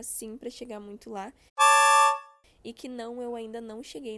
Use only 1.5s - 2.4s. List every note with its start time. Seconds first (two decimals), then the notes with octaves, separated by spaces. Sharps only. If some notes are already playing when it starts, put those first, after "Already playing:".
1.60 C#5 A5 D6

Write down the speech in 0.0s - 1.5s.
sim para chegar muito lá,